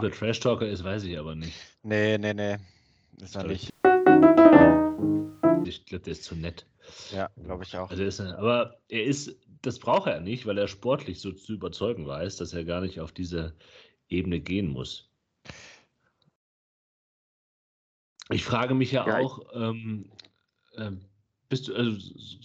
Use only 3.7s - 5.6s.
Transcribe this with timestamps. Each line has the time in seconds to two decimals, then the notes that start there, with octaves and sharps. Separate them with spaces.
3.85 F#4
4.06 F#2 D#3 F#4
4.22 E4
4.37 E4
4.45 D#4
4.53 E2 C#3 E3 D4
4.60 D#4
4.98 G#2 D#3
5.43 D3 F3 E4